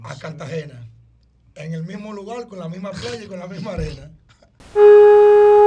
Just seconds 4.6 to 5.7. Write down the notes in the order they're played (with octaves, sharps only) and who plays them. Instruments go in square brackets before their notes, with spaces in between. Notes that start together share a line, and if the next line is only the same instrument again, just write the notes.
[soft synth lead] G#4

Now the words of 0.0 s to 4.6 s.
a Cartagena. En el mismo lugar, con la misma playa y con la misma arena.